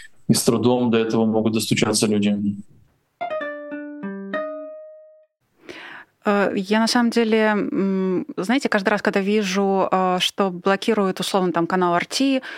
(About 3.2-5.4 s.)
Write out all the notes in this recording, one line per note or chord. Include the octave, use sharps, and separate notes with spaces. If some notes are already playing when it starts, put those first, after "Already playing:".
F5
D#5
D4 D5
D4
G3
D4 D#5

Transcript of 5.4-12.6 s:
Э, я на самом деле, знаете, каждый раз, когда вижу, э, что блокируют условно там канал RT,